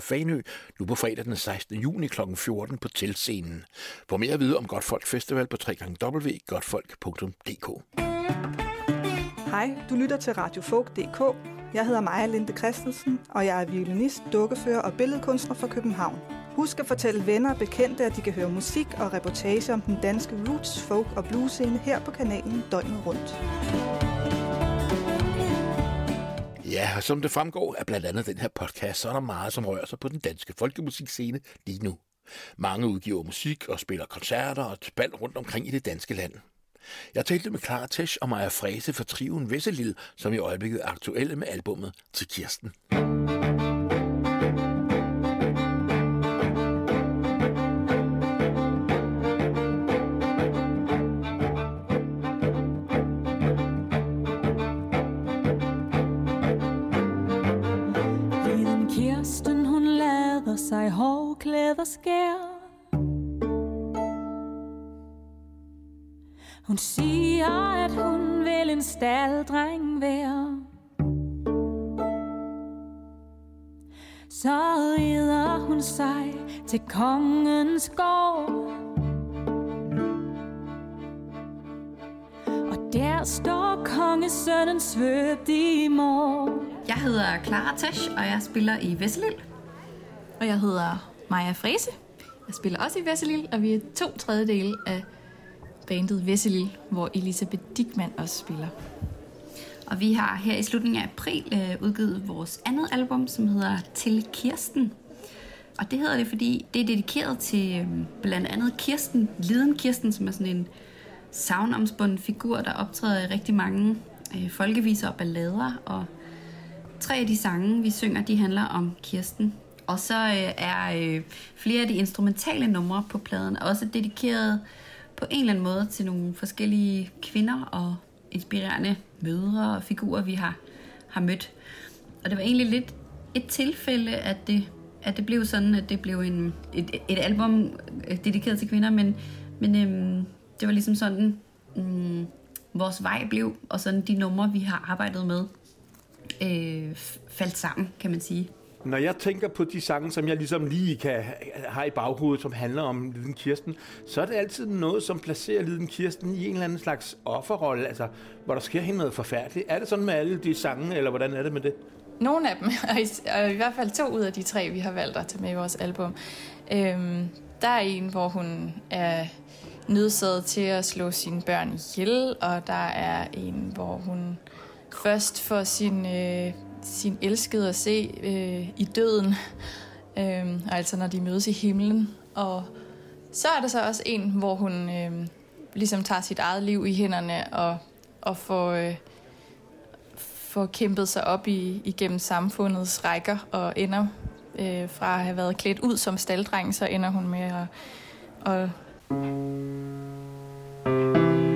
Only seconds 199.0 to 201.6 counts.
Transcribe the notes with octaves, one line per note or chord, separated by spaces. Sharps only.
C#3
C3
E3